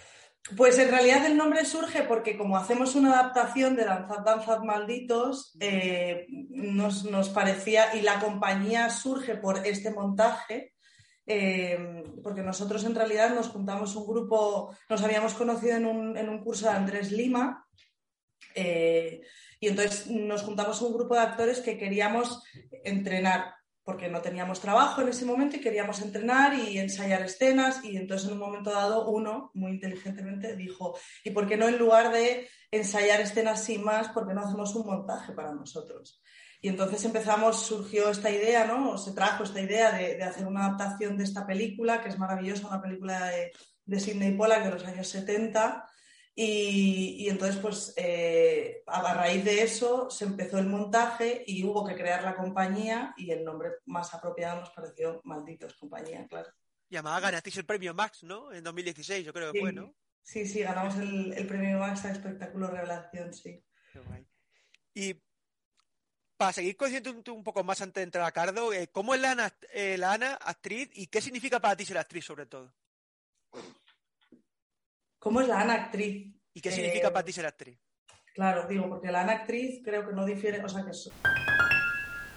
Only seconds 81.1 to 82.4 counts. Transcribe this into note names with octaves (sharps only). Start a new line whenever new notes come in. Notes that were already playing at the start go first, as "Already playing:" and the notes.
G6
D#7
G#6
F6
E7